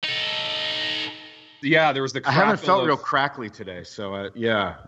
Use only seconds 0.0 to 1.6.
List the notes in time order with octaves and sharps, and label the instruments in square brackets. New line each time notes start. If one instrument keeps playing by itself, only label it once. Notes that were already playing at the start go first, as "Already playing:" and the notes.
[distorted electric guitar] D#4 A4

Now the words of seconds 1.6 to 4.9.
Yeah, there was the. I haven't felt of- real crackly today, so uh, yeah.